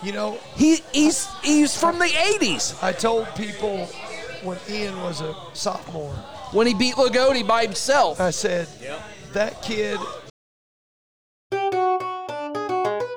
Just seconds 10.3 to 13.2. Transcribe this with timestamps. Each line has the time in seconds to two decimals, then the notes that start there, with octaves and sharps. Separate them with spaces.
11.52 G4
11.72 F#4
12.00 F#4
12.29 D4
12.55 G#4
12.69 F#4
12.85 G#3
13.00 B4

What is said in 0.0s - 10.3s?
You know, He he's he's from the 80s I told people when Ian was a sophomore, when he beat Loogootee by himself. I said, that kid